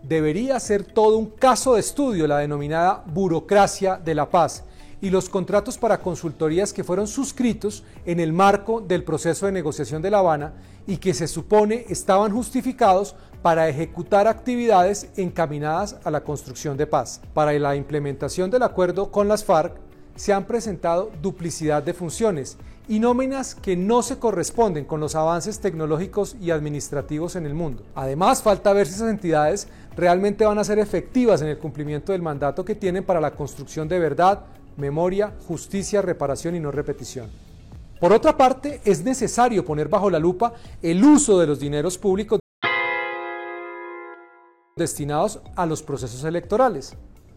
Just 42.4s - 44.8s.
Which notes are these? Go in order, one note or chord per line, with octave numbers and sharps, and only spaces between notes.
F4 G#4 B4 C5 B5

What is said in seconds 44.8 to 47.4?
destinados a los procesos electorales.